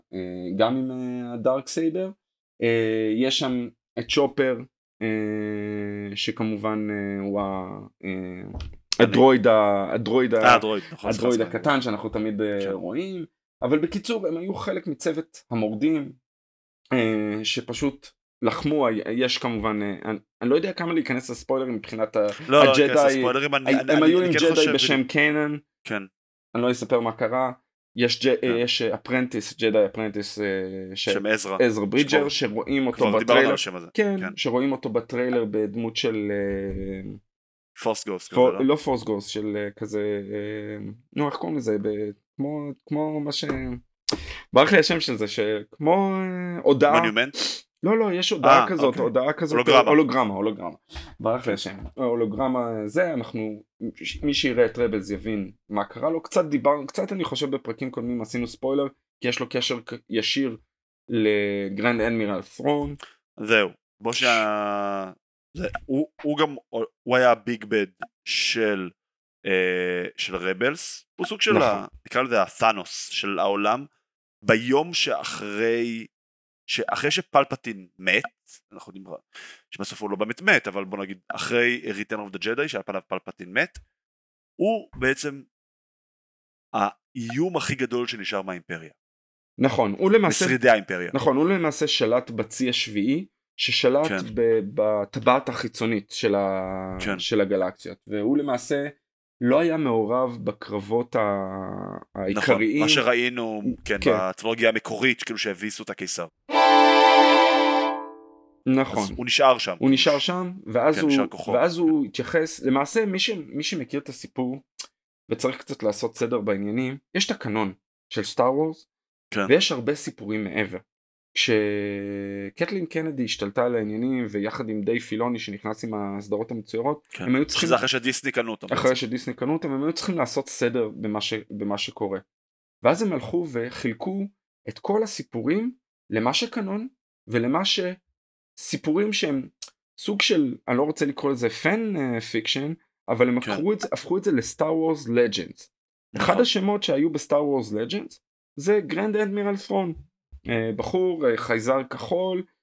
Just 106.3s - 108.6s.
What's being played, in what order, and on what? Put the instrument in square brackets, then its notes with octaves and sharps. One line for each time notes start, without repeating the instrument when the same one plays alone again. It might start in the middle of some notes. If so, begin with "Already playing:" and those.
[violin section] D4 E4 A4 C5 G5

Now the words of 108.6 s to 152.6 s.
נכון. הוא נשאר שם. הוא נשאר שם ואז כן, הוא, ואז הוא התייחס למעשה מי, ש, מי שמכיר את הסיפור וצריך קצת לעשות סדר בעניינים יש את הקנון של סטאר וורס כן. ויש הרבה סיפורים מעבר. כשקטלין קנדי השתלטה על העניינים ויחד עם די פילוני שנכנס עם הסדרות המצוירות כן. הם היו צריכים שזה אחרי שדיסני קנו אותם אחרי שדיסני קנו אותם הם היו צריכים לעשות סדר במה, ש... במה שקורה ואז הם הלכו וחילקו את כל הסיפורים למה שקנון ולמה שסיפורים שהם סוג של אני לא רוצה לקרוא לזה פן fiction אבל הם כן. את זה, הפכו את זה לסטאר וורס Legends. אחד השמות שהיו בסטאר וורס Legends זה Grand Admiral ת'רון בחור uh, חייזר כחול